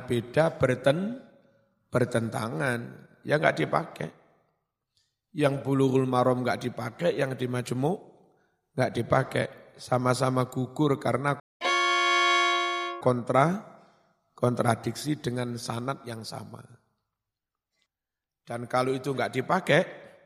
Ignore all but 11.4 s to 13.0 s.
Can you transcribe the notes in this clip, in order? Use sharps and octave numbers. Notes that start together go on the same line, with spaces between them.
F4 C#5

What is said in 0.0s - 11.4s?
beda berten, bertentangan. Ya enggak dipakai. Yang bulughul marom enggak dipakai, yang di majmu enggak dipakai. Sama-sama gugur karena